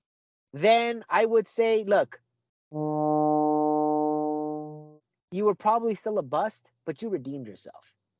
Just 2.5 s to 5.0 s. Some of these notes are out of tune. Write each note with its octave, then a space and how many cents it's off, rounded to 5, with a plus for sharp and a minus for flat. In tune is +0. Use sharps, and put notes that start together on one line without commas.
D#3 -45